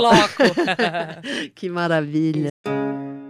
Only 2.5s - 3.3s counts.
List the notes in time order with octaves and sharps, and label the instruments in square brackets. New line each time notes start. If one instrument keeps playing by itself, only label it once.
[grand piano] C#3 [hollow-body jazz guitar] G#3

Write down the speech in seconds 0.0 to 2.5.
em loco. que maravilha.